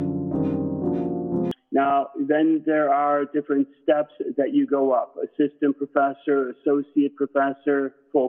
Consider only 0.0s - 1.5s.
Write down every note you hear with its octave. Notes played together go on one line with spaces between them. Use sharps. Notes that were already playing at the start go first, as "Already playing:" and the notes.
Already playing: F#2 D3 F3
F#2 D#3 G3 C4 D#4
C#3 F3 A#3 D4 F#4
C3 F3 G#3 B3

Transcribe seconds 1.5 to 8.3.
now, then there are different steps that you go up assistant professor, associate professor, full